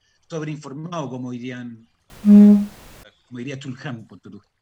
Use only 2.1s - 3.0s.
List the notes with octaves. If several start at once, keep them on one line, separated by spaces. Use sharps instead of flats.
G#3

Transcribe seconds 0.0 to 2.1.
sobreinformado, como dirían,